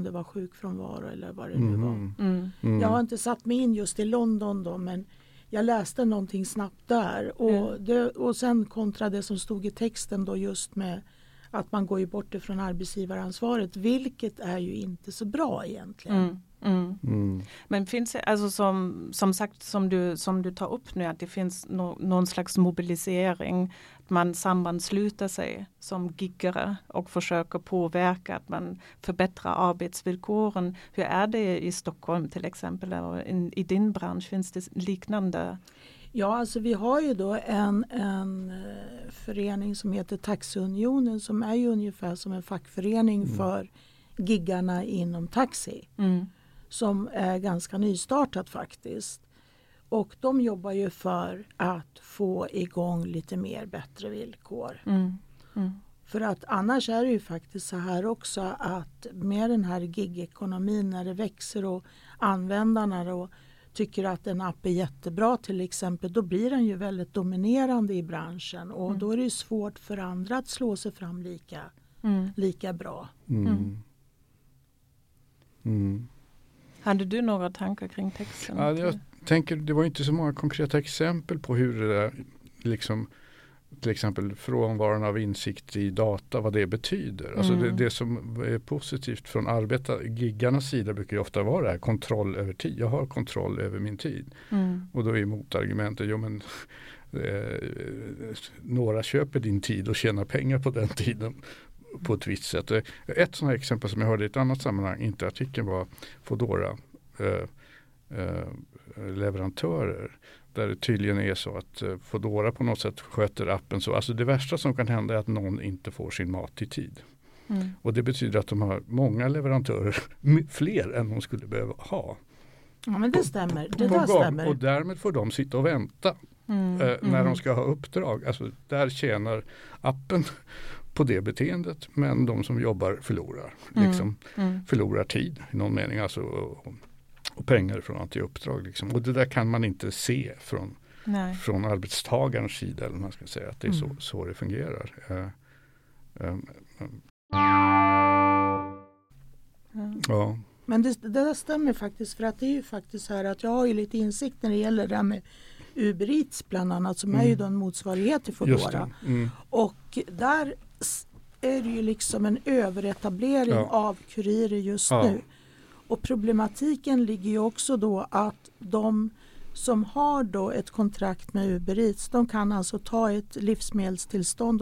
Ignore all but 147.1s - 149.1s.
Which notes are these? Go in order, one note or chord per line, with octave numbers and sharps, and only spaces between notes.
G2 D4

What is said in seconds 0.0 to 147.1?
det var sjukfrånvaro eller vad det nu var. Mm. mm. Mm. Jag har inte satt mig in just i London då men jag läste någonting snabbt där och, det, och sen kontra det som stod i texten då just med att man går ju bort ifrån arbetsgivaransvaret vilket är ju inte så bra egentligen. Mm. Mm. Mm. Men finns det, alltså som, som sagt som du, som du tar upp nu, att det finns no, någon slags mobilisering, att man sammansluter sig som giggare och försöker påverka att man förbättrar arbetsvillkoren. Hur är det i Stockholm till exempel eller in, i din bransch, finns det liknande? Ja, alltså vi har ju då en, en eh, förening som heter Taxiunionen som är ju ungefär som en fackförening mm. för giggarna inom taxi. Mm som är ganska nystartat faktiskt. Och de jobbar ju för att få igång lite mer bättre villkor. Mm. Mm. För att annars är det ju faktiskt så här också att med den här gigekonomin när det växer och användarna då tycker att en app är jättebra till exempel då blir den ju väldigt dominerande i branschen och mm. då är det svårt för andra att slå sig fram lika, mm. lika bra. Mm. Mm. Hade du några tankar kring texten? Ja, jag tänker, det var inte så många konkreta exempel på hur det där, liksom, till exempel frånvaron av insikt i data, vad det betyder. Mm. Alltså det, mm. det, som är positivt från arbeta, giggarnas sida brukar ju ofta vara det här kontroll över tid. Jag har kontroll över min tid. Mm. Och då är motargumentet, jo men eh, några köper din tid och tjänar pengar på den tiden på ett visst sätt. Ett sådant exempel som jag hörde i ett annat sammanhang, inte artikeln, var Fodora eh, eh, leverantörer. Där det tydligen är så att eh, Fodora på något sätt sköter appen så. Alltså det värsta som kan hända är att någon inte får sin mat i tid. Mm. Och det betyder att de har många leverantörer, fler än de skulle behöva ha. Ja men det stämmer. Det där stämmer. Och därmed får de sitta och vänta mm, eh, när mm. de ska ha uppdrag. Alltså där tjänar appen på det beteendet men de som jobbar förlorar. Mm. Liksom, mm. Förlorar tid i någon mening alltså, och, och pengar från att ge uppdrag. Liksom. Och det där kan man inte se från, från arbetstagarens sida. Eller man ska säga att det är så, mm. så det fungerar. Uh, um,